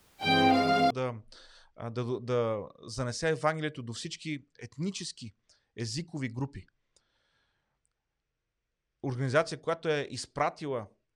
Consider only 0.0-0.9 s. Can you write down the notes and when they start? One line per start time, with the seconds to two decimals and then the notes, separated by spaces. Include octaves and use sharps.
0.22 G2 E3 G#3 C4 G5
0.52 F5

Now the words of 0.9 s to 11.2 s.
да, да, да занесе Евангелието до всички етнически, езикови групи. Организация, която е изпратила